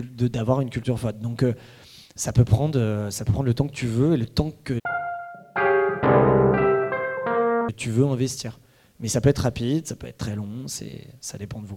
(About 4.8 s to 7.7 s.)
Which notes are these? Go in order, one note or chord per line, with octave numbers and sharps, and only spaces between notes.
F5
G4 G#4 C#5 F5 G5
C2 D3 G3 G#3 B3
G4 E5
C5
A#3